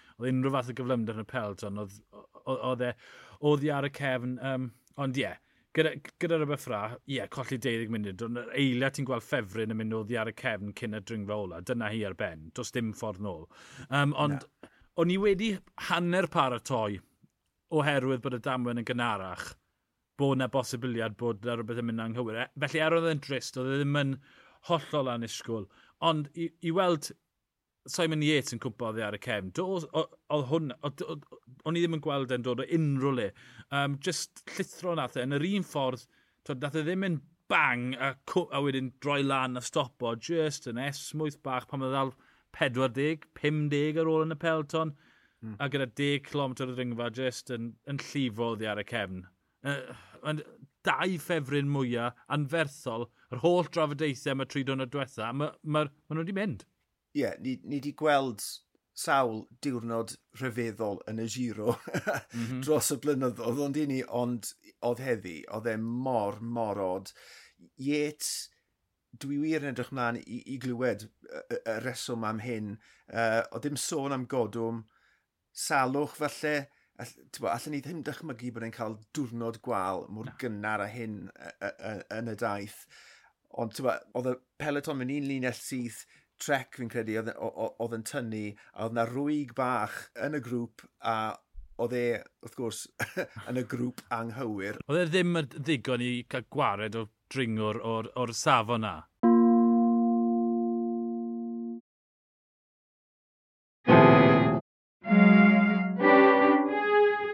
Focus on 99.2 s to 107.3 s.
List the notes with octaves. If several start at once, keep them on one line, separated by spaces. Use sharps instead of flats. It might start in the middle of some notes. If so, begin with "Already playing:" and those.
A#3 F4
D#1 A2 C3 F3 B3 C#4 G#4
F#3 G#3 F5
C#4 D4 G4 B4
G#4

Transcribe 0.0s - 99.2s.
oedd unrhyw fath o gyflymder yn y pelt, ond oedd, oedd e, oedd i ar y cefn. Um, ond ie, yeah, gyda, gyda rhywbeth ffra, ie, yeah, colli 12 munud, ond yr eiliad ti'n gweld ffefryn yn mynd o ddi ar y cefn cyn y dringfa ola, dyna hi ar ben, does dim ffordd nôl. Um, ond no. o'n i wedi hanner paratoi oherwydd bod y damwen yn gynarach, bod na bosibiliad bod na rhywbeth yn mynd anghywir. E, felly er oedd e'n drist, oedd e ddim yn hollol anusgwyl. Ond i, i weld Simon Yates yn cwmpa oddi ar y cefn. Oedd hwn, o'n i ddim yn gweld e'n dod o unrhyw le. Um, just llithro nath e, yn yr un ffordd, to, nath e ddim yn bang a, a wedyn droi lan a stopo, just yn esmwyth bach pan oedd ddal 40, 50 ar ôl yn y pelton, mm. a gyda 10 km o ringfa just yn, yn llifo oddi ar y cefn. Uh, dau ffefryn mwyaf anferthol, yr holl drafodaethau mae tri dod o diwetha, mae ma, ma, ma nhw wedi mynd ie, yeah, ni, ni di gweld sawl diwrnod rhyfeddol yn y giro mm -hmm. dros y blynyddoedd, ond i ni, ond oedd heddi, oedd e mor morod. Yet, dwi wir yn edrych mlaen i, i glywed y, y reswm am hyn. Uh, o dim sôn am godwm, salwch falle, all, allan ni ddim dychmygu bod e'n cael diwrnod gwael mor no. gynnar a hyn yn y daith. Ond oedd y peleton mewn un linell syth, trec fi'n credu oedd e- yn tynnu, a oedd na rwyg bach yn y grŵp, a oedd e, wrth gwrs, yn y grŵp anghywir. Oedd e ddim ddigon i cael gwared o dringwr o'r, or safon na?